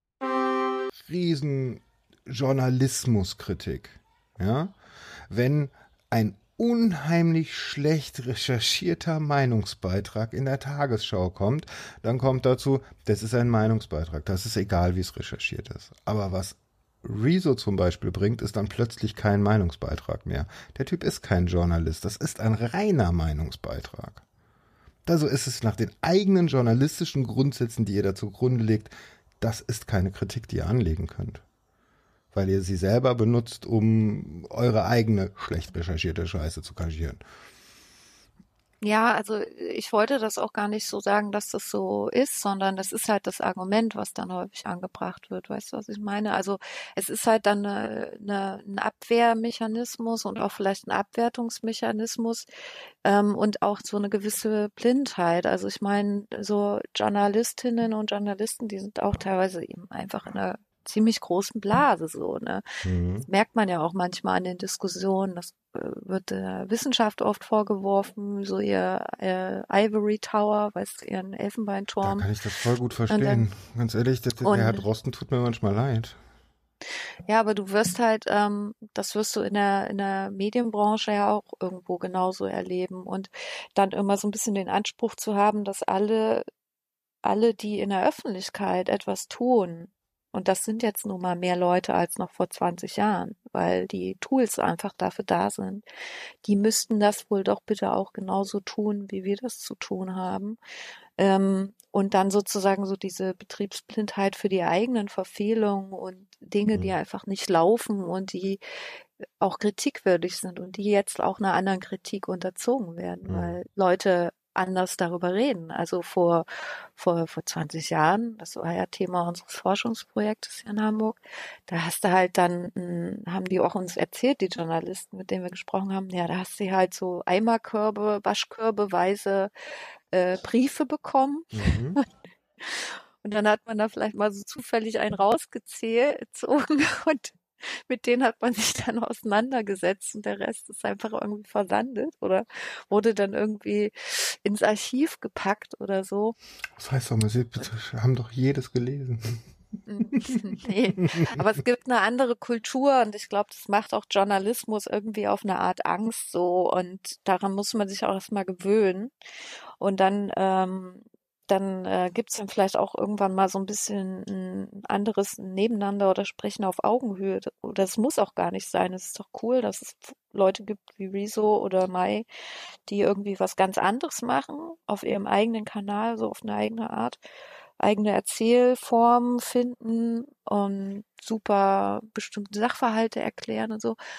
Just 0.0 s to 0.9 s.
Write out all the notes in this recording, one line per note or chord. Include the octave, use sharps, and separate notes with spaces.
C4 G4